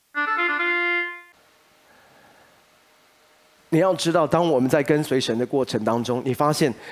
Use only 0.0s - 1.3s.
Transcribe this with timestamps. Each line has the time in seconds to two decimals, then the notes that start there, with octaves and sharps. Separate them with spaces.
0.16 D4
0.27 A4
0.37 F4
0.48 D4
0.59 F4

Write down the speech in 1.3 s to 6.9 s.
你要知道，当我们在跟随神的过程当中，你发现